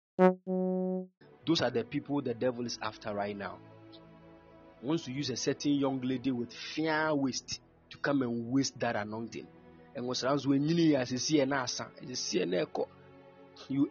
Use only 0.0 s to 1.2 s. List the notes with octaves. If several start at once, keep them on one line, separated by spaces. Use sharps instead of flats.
F#3
F#3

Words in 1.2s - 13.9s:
Those are the people the devil is after right now. Wants to use a certain young lady with fair waist to come and waste that anointing. Nwosra nso enyini yɛ asisi na asa, ɛkɔ. You